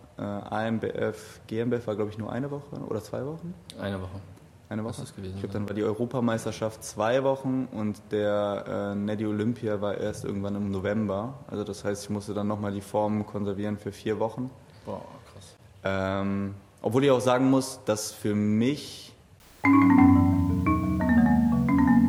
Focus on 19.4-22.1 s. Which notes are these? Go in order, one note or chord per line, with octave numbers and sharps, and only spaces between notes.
G#2 C#4
D#4
F#3 C#4
B3
F#2 C#4
E3
E2
B2 F#3
D#2 D#4
C#3 F#3
D#2 B3
A#3
D#3 F#3 G#3
A#3
D#2
C#3 F#3
E2 C#4
B3
C#3 F#3 A#3